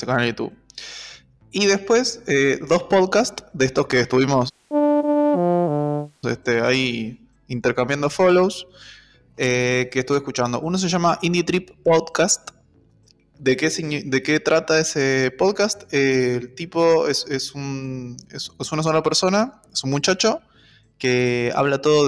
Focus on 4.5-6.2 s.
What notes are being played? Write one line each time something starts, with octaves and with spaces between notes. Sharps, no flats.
D4
D4
F3
D3